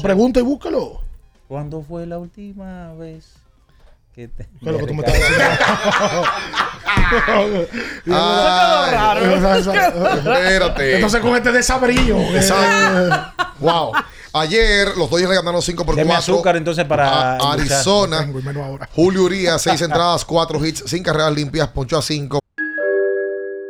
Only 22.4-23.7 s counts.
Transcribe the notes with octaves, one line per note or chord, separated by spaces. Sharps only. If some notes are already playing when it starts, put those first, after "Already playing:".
D#4 G#6
G4 B4 D5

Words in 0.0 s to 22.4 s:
pregunte y búsquelo. ¿Cuándo fue la última vez que te... ¿Qué es lo que tú me recargaste? Ay, Espérate. Entonces con este desabrillo. Exacto. wow. Ayer los Dodgers le ganaron 5 por Deme 4 azúcar entonces para a Arizona. Julio Urias, 6 entradas, 4 hits, 5 carreras limpias, ponchó a 5.